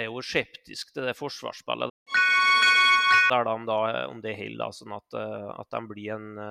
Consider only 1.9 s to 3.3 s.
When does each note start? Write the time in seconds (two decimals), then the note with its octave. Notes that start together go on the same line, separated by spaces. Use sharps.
2.14 C#6 F#6 A#6 D#7
2.62 F#6 A#6 D#7
3.11 F#6 A#6 D#7